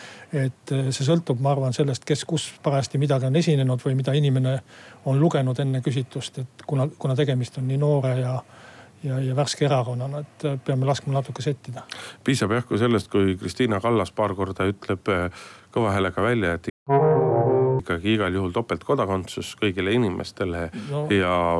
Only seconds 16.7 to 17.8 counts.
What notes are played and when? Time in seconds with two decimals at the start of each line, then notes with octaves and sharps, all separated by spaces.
16.89 C#3
16.98 D#3
17.14 C3
17.28 A#2
17.44 C3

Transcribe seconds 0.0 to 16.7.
et eh, see sõltub, ma arvan, sellest, kes kus parajasti midagi on esinenud või mida inimene on lugenud enne küsitlust, et kuna, kuna tegemist on nii noore ja ja, ja värske erakonnana, et äh, peame laskma natuke settida. piisab jah ka sellest, kui Kristiina Kallas paar korda ütleb äh, kõva häälega välja, et